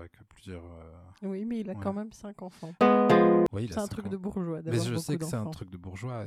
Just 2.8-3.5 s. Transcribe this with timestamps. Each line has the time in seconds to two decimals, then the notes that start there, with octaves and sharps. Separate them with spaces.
2.81 G#3 B3
3.10 F3 G#3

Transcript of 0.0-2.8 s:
avec plusieurs. euh, Oui, mais il a Ouais. quand même 5 enfants.